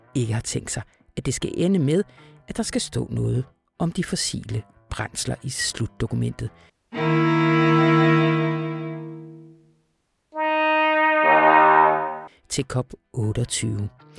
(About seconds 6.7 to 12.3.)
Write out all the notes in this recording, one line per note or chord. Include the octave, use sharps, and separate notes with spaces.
D#3 A#3 E4
D#4
D#2